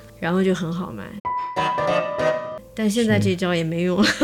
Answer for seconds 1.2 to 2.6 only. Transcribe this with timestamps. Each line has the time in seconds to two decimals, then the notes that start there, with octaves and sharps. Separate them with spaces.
1.25 B5
1.56 D#3 F#3 B5
1.78 D#3 D5
1.87 D3 F3 D#5
2.18 B2 D#3 D#5